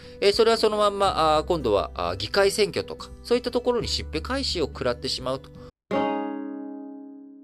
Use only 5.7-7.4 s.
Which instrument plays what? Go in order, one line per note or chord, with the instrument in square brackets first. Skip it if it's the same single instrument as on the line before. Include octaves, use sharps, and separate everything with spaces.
[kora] G#3 C#4 D#4